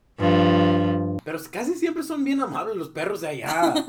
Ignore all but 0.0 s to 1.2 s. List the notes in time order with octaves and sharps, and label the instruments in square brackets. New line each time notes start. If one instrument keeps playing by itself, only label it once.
[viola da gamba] G2 F3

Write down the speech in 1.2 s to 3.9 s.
Pero casi siempre son bien amables los perros de allá.